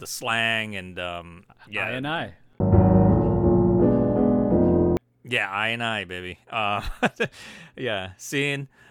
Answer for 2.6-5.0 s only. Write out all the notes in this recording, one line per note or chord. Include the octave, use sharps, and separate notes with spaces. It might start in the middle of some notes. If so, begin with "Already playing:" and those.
Already playing: G#1 F#2 D#3 F#3
G#1 F#2 D#3 F#3
B1 A#2 F3
B1 A#2 F3
B2 G#3 B3 D4
B2 G#3 B3 D4
F1 F2 F3 B3 D#4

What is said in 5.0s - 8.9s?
yeah, I and I, baby. Uh, yeah, seeing.